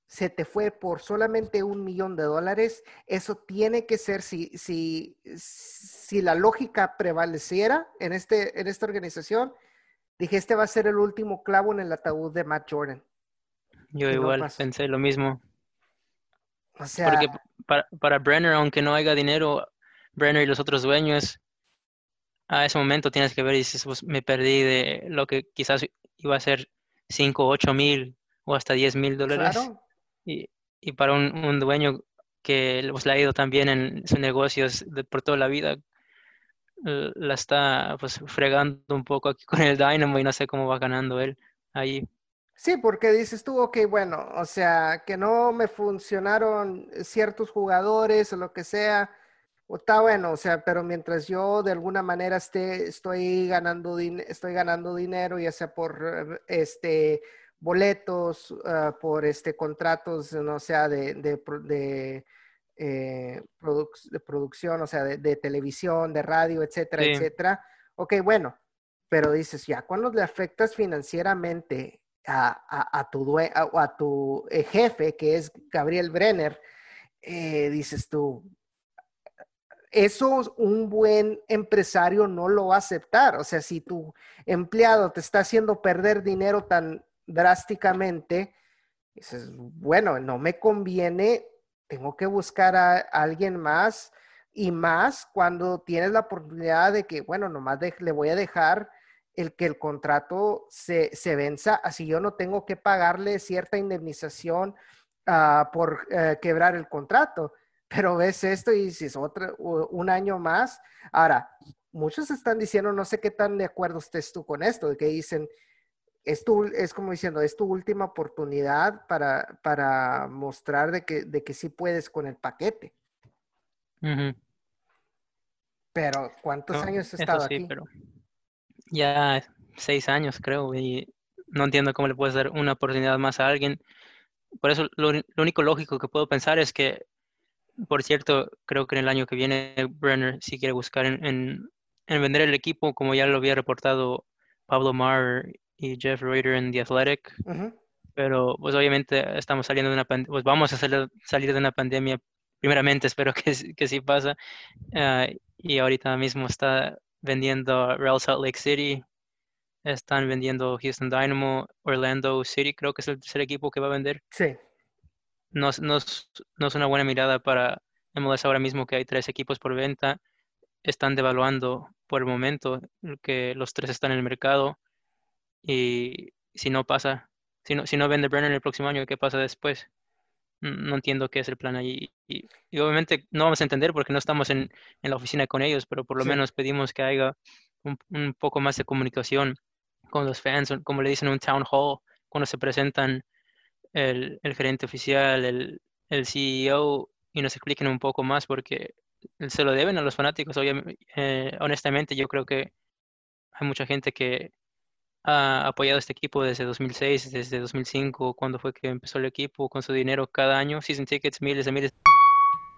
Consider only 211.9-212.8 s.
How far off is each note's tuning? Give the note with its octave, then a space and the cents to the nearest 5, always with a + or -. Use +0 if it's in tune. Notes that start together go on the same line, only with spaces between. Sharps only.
C#6 +20